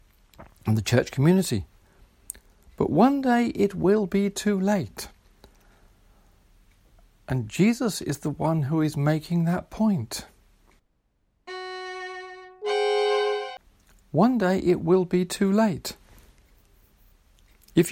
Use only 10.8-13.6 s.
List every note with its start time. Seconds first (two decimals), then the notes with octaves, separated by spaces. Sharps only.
11.48 F#4
12.64 G#4 C5 F#5 G5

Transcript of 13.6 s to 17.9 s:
One day it will be too late. If